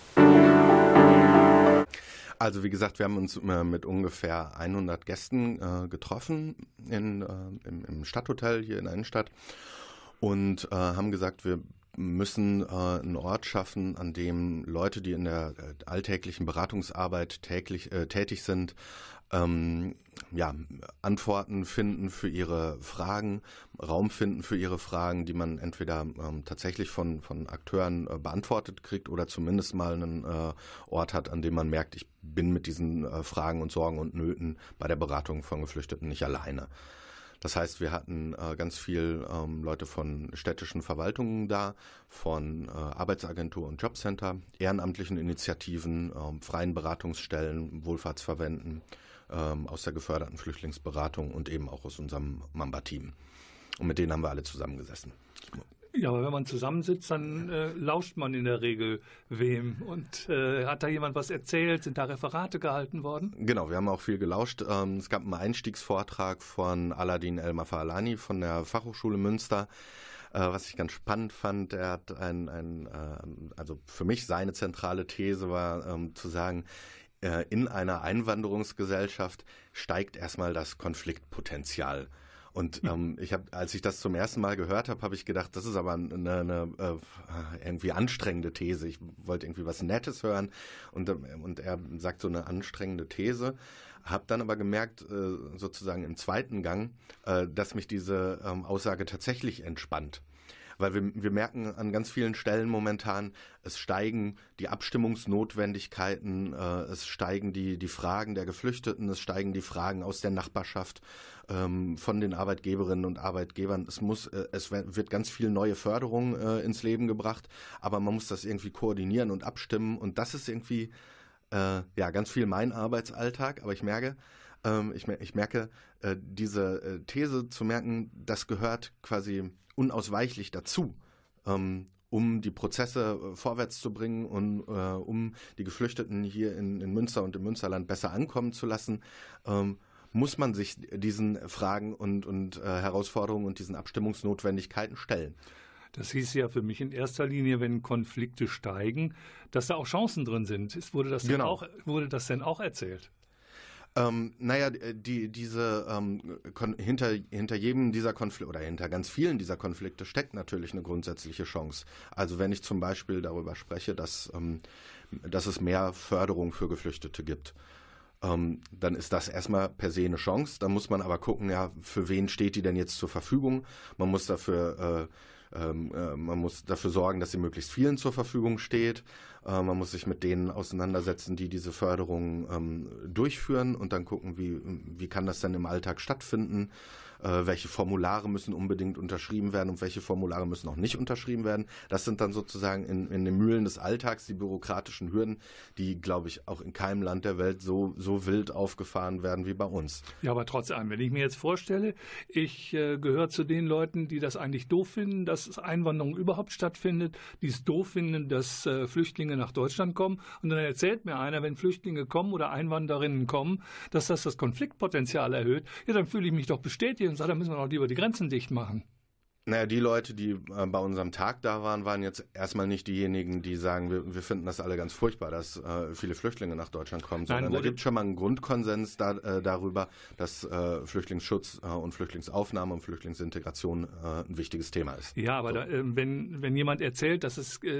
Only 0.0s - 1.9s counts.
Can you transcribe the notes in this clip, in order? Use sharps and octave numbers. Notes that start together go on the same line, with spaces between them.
F#2 D3 G3 D4 F#4
E4
F#4
E4 G4
F#2 D3 G3 D4 E4 G4
E4 G4
D5